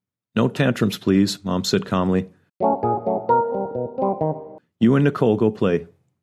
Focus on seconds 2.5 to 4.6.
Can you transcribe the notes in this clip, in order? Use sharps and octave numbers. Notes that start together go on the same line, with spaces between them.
F#3 A3 C#4
A#2 G#4
F#3 A3 C#4
B2 A#4
G3 C4
B2
G3 C4
D#3